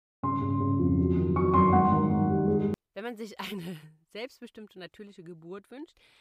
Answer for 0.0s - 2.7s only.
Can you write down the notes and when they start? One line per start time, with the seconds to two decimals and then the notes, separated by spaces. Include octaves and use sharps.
0.23 C#3 C6
0.42 C#3
0.60 C#3
0.79 F2
0.99 F#3
1.17 D#3
1.36 F#3 C#6
1.54 F#2 C6
1.73 G#2 F#5
1.92 D#3
2.10 G#2
2.29 G3
2.47 G#3